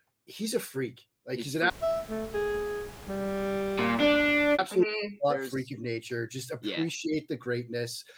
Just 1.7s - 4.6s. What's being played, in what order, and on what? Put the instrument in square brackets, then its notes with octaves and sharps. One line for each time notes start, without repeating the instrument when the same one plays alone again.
[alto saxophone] E5
A3
G#4
G3
[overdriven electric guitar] A#2
D4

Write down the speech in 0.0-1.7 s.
He's a freak. Like, he's, He's an freak.